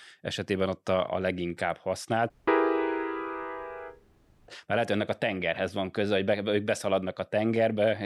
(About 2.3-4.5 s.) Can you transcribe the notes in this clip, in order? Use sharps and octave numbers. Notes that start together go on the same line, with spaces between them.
E4 G4 G#4 A#4 B4 A#5